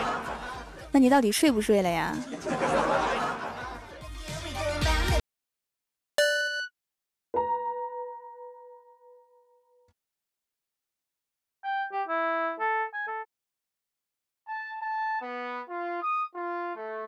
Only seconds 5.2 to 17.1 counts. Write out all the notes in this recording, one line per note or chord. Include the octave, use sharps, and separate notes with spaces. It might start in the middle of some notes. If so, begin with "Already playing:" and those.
D5 F#6
B4 A#5
G5
G4
E4
A4
G#5
A4
A5
A5
B3
F4
D#6
F4
A3